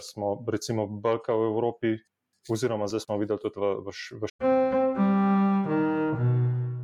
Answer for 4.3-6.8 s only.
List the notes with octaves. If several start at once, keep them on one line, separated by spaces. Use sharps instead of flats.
C4
G3
D#3
B2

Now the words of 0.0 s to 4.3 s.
smo, recimo, Balka v Evropi, oziroma zdaj smo videli tudi v, v, v